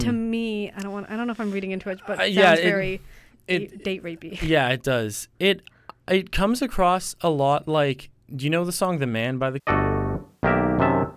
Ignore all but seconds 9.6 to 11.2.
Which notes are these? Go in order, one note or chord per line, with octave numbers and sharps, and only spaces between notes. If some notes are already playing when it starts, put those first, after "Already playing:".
G1 A3 F#4 A4 D5 D#5
B1 D#3 A#3 G4 A#4 E5
F#2 C3 D#3 E5 A5